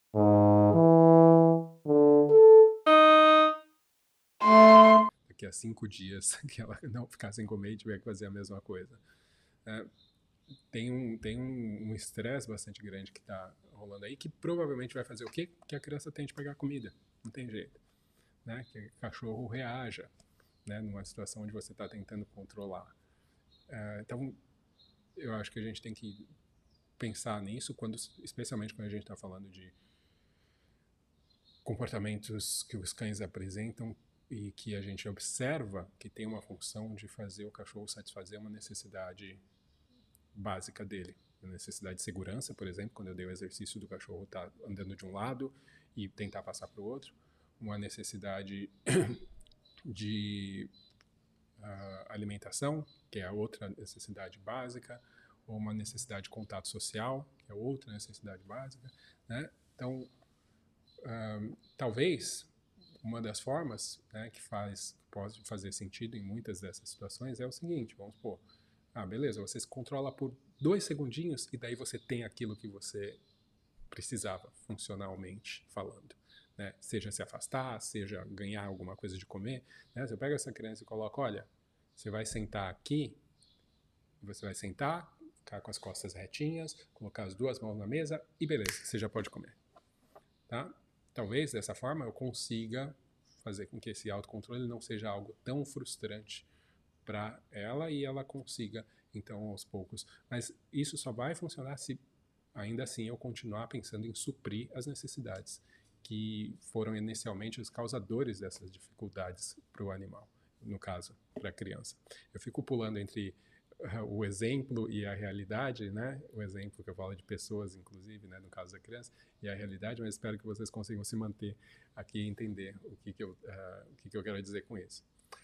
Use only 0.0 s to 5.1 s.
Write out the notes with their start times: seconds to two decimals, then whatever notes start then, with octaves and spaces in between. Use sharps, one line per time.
0.15 G#2
0.73 E3
1.86 D3
2.30 A4
2.87 D#4
4.44 A3 C6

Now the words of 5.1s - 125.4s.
daqui a cinco dias que ela não ficar sem comer e tiver que fazer a mesma coisa. É, tem um tem um estresse um bastante grande que está rolando aí que provavelmente vai fazer o quê? Que a criança tente pegar comida, não tem jeito, né? Que o cachorro reaja, né? Numa situação onde você está tentando controlar. É, então, eu acho que a gente tem que pensar nisso quando, especialmente quando a gente está falando de comportamentos que os cães apresentam e que a gente observa que tem uma função de fazer o cachorro satisfazer uma necessidade básica dele. Necessidade de segurança, por exemplo, quando eu dei o exercício do cachorro estar tá andando de um lado e tentar passar para o outro. Uma necessidade de uh, alimentação, que é a outra necessidade básica, ou uma necessidade de contato social, que é outra necessidade básica. Né? Então, uh, talvez uma das formas né, que faz que pode fazer sentido em muitas dessas situações é o seguinte, vamos supor, ah, beleza, você se controla por dois segundinhos e daí você tem aquilo que você precisava, funcionalmente falando. Né? Seja se afastar, seja ganhar alguma coisa de comer. Né? Você pega essa criança e coloca, olha, você vai sentar aqui, você vai sentar, ficar com as costas retinhas, colocar as duas mãos na mesa e beleza, você já pode comer. Tá? Talvez dessa forma eu consiga fazer com que esse autocontrole não seja algo tão frustrante para ela e ela consiga, então, aos poucos. Mas isso só vai funcionar se ainda assim eu continuar pensando em suprir as necessidades que foram inicialmente os causadores dessas dificuldades para o animal, no caso, para a criança. Eu fico pulando entre o exemplo e a realidade, né? O exemplo que eu falo de pessoas, inclusive, né? No caso da criança, e a realidade, mas espero que vocês consigam se manter aqui e entender o que, que, eu, uh, o que, que eu quero dizer com isso.